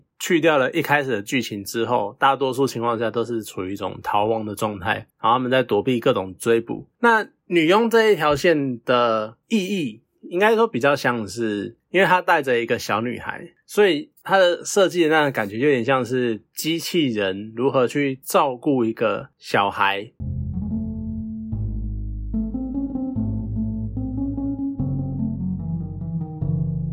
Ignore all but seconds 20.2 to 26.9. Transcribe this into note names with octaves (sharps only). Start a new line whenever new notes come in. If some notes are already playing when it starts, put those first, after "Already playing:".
Already playing: F#1 E2 C3 G#3
F#3
G#3
A3
G#1 G#2
A3
C4
C#4
C#4
C4
A1 G#2 A3
A3
C4
C#4
C#4
C#4
F#1 F#2 C#3 C4
C4
A3
F#3
E3
D#3
E3
D#3
F#1 F#2 C#3 E3